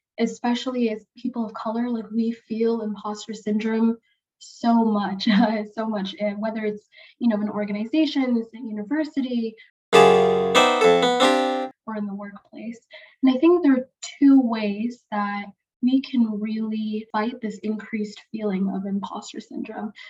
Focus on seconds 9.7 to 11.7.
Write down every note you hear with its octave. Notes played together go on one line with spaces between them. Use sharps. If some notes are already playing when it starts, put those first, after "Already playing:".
F#2 C#3 F4 G4 G#4 A5
B3 D#4 C5 D5 E5 G5
F2 A4
B3
C4 D4 F4 G4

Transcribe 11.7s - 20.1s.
or in the workplace. And I think there are two ways that we can really fight this increased feeling of imposter syndrome.